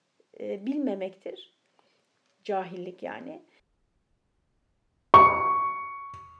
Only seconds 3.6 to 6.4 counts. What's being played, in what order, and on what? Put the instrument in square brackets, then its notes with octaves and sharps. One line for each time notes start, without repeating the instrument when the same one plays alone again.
[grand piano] C#6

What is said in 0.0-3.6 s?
e, bilmemektir. Cahillik yani.